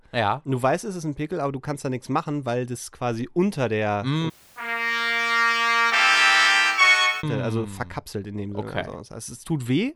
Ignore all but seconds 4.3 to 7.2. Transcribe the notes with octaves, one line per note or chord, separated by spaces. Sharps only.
A#3
A#3 C4 E4 G4 A4
F#4 A4 D#5 C#6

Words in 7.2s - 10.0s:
unter, also verkapselt in dem Sinne. Okay. Also, es tut weh.